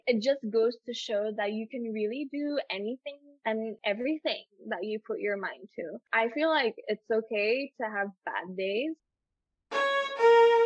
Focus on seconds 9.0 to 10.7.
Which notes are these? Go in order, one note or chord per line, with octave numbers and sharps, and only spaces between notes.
C#5
A#4